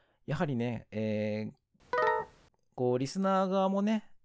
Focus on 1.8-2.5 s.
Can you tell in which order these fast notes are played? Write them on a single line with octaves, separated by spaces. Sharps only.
B4 D#5 A4 A#5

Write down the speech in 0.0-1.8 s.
やはりね、えー